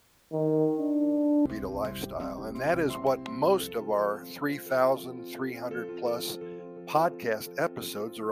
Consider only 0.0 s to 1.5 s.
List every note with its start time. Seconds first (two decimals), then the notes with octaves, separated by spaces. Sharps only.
0.33 D#3
0.80 D4